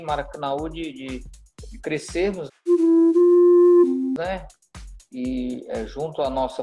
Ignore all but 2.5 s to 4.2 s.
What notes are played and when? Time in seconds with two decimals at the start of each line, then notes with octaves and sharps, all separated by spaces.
2.67 F4
2.78 E4
3.14 F4
3.85 C4